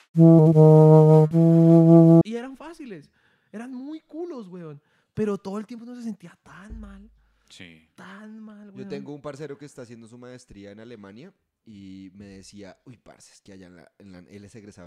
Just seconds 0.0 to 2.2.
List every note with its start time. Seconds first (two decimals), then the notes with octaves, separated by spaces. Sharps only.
0.16 E3
0.39 D#3
0.47 E3
0.54 D#3
1.32 E3